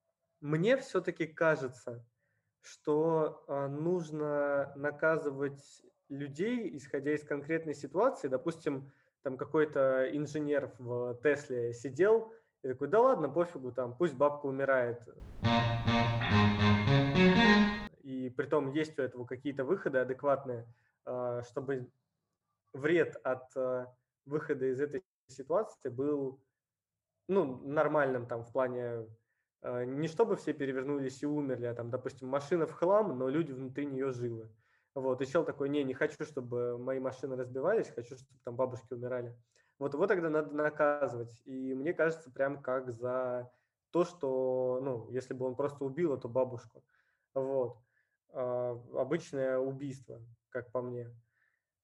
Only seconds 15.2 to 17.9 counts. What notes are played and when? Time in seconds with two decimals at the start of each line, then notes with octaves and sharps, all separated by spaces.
15.44 A#2
15.86 A#2
16.30 G#2
16.59 G#2
16.86 C#3
17.15 F#3
17.36 A#3
17.45 G#3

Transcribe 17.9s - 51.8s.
И при том есть у этого какие-то выходы адекватные, а, чтобы вред от выхода из этой ситуации был ну, нормальным там в плане не чтобы все перевернулись и умерли, а там, допустим, машина в хлам, но люди внутри нее живы. Вот, и чел такой, не, не хочу, чтобы мои машины разбивались, хочу, чтобы там бабушки умирали. Вот его тогда надо наказывать. И мне кажется, прям как за то, что, ну, если бы он просто убил эту бабушку. Вот. А, обычное убийство, как по мне.